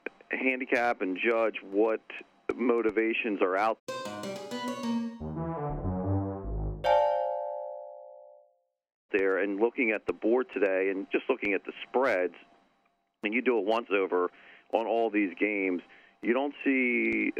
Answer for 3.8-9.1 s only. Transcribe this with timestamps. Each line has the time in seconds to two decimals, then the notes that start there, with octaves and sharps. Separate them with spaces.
3.88 C5
4.05 G#2
4.23 G3
4.36 G#4
4.51 B3
4.68 C#5
4.83 A#3
5.20 D#2
5.36 E3
5.57 D3
5.70 D1
5.84 F#2
6.03 G2
6.20 G2
6.43 G#1
6.84 C5 D5 F5 G#5 A5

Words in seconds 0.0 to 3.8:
handicap and judge what motivations are out